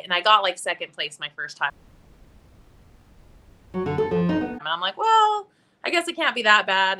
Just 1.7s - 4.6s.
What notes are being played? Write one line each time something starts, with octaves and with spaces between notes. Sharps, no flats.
F#3
D3
A4
F3
D#4
B3